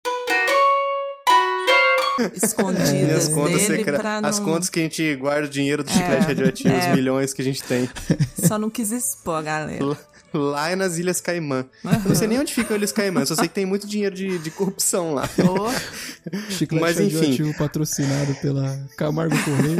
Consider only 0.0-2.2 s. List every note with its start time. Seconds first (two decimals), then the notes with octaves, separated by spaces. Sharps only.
0.05 B4
0.27 A#3 F#4
0.48 C#5 C#6
1.27 F#4 B5
1.67 C5 C#5 F5
1.98 C#6 D6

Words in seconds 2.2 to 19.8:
escondidas E as contas, dele secre- não... as contas que a gente guarda o dinheiro do chiclete É, radioativo, os é. milhões que a gente tem. Só não quis expor galera. Lá é nas Ilhas Caimã. Eu não sei nem onde ficam Ilhas Caimã, só sei que tem muito dinheiro de, de corrupção lá. Ô, Chiclete Mas, enfim. patrocinado pela Camargo Correia.